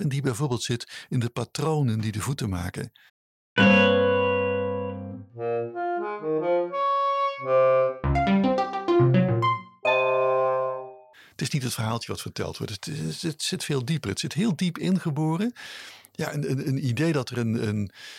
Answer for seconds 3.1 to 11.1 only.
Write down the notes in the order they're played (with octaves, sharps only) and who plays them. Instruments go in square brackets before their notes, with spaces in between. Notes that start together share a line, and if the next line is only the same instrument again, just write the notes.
[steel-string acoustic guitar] G2 A#3 C4 [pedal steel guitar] B4 C#5
[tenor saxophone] A#2
F4
G#3
D#3
F3
C#5
C3
[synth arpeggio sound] C#2
F5
G3
C4
G4
G4
F4
C3
F#3
A#2
C6
[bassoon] C3 [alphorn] G4 [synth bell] D#5 A5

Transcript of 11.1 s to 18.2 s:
Het is niet het verhaaltje wat verteld wordt. Het, het zit veel dieper. Het zit heel diep ingeboren. Ja, een, een, idee dat er een, een,